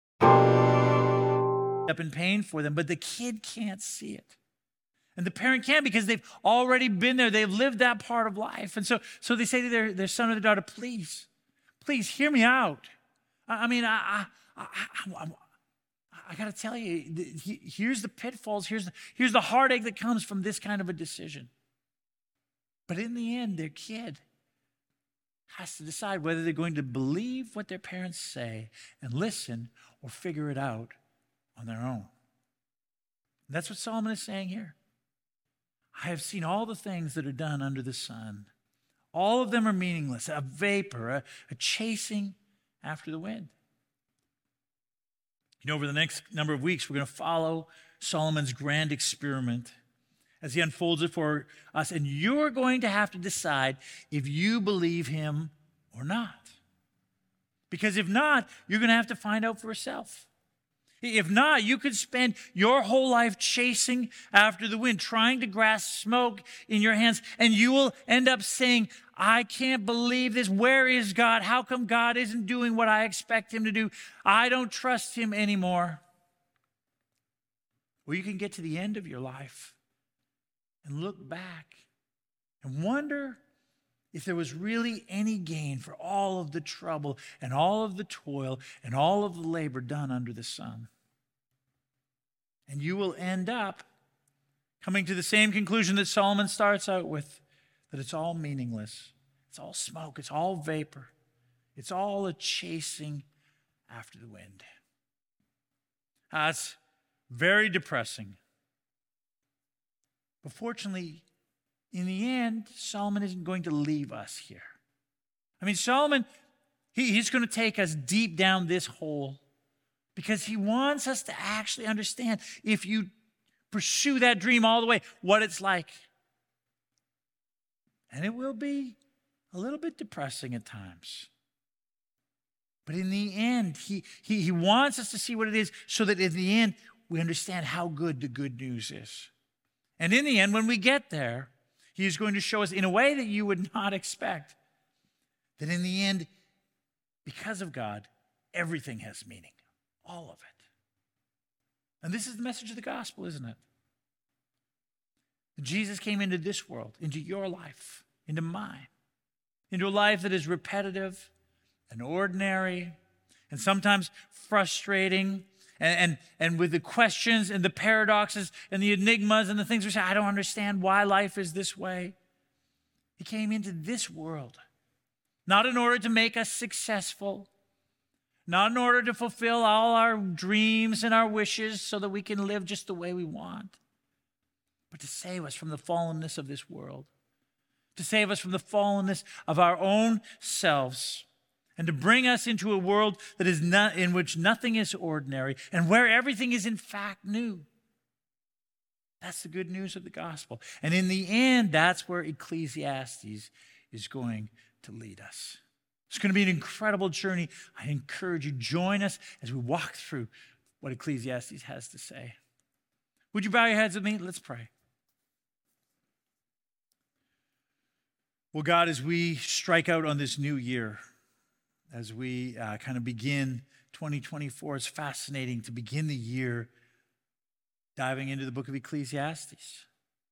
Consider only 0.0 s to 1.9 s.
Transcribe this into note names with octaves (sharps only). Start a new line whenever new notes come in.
B2 F3 A#3 D4 G4 A4 C5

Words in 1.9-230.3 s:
up in pain for them, but the kid can't see it. And the parent can because they've already been there. They've lived that part of life. And so, so they say to their, their son or their daughter, please, please hear me out. I, I mean, I, I, I, I got to tell you, here's the pitfalls, here's the, here's the heartache that comes from this kind of a decision. But in the end, their kid has to decide whether they're going to believe what their parents say and listen or figure it out on their own. And that's what Solomon is saying here. I have seen all the things that are done under the sun. All of them are meaningless, a vapor, a, a chasing after the wind. You know, over the next number of weeks, we're going to follow Solomon's grand experiment as he unfolds it for us. And you're going to have to decide if you believe him or not. Because if not, you're going to have to find out for yourself. If not, you could spend your whole life chasing after the wind, trying to grasp smoke in your hands, and you will end up saying, I can't believe this. Where is God? How come God isn't doing what I expect him to do? I don't trust him anymore. Or you can get to the end of your life and look back and wonder if there was really any gain for all of the trouble and all of the toil and all of the labor done under the sun. And you will end up coming to the same conclusion that Solomon starts out with that it's all meaningless, it's all smoke, it's all vapor, it's all a chasing after the wind. That's very depressing. But fortunately, in the end, Solomon isn't going to leave us here. I mean, Solomon, he, he's going to take us deep down this hole because he wants us to actually understand if you pursue that dream all the way, what it's like. And it will be a little bit depressing at times. But in the end, he, he, he wants us to see what it is so that in the end, we understand how good the good news is. And in the end, when we get there, he is going to show us in a way that you would not expect that in the end, because of God, everything has meaning, all of it. And this is the message of the gospel, isn't it? Jesus came into this world, into your life, into mine, into a life that is repetitive and ordinary and sometimes frustrating and, and, and with the questions and the paradoxes and the enigmas and the things we say, I don't understand why life is this way. He came into this world, not in order to make us successful, not in order to fulfill all our dreams and our wishes so that we can live just the way we want, but to save us from the fallenness of this world, to save us from the fallenness of our own selves and to bring us into a world that is not, in which nothing is ordinary and where everything is in fact new. That's the good news of the gospel. And in the end, that's where Ecclesiastes is going to lead us. It's going to be an incredible journey. I encourage you, join us as we walk through what Ecclesiastes has to say. Would you bow your heads with me? Let's pray. Well, God, as we strike out on this new year, as we uh, kind of begin 2024. It's fascinating to begin the year diving into the book of Ecclesiastes